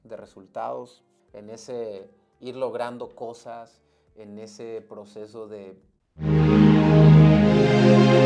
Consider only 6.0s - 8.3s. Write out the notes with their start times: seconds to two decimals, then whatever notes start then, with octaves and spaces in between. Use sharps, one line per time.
6.15 D#2 D#3 G#3
7.36 C3 G#3 F4 C5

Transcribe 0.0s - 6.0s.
de resultados, en ese ir logrando cosas, en ese proceso de,